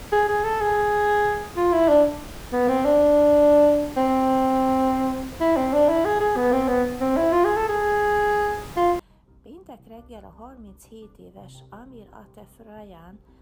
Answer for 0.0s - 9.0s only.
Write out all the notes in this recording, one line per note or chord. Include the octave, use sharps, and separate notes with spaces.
G#4
G#4
A4
G#4
F4
E4
D4
B3
C4
D4
C4
E4
C4
D4
E4
G#4
G#4
B3
C4
B3
C4
E4
F4
G#4
A4
G#4
F4